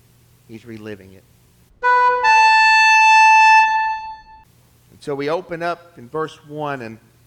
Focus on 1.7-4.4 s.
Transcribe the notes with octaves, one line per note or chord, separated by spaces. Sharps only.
B4
A5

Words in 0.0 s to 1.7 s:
He's reliving it.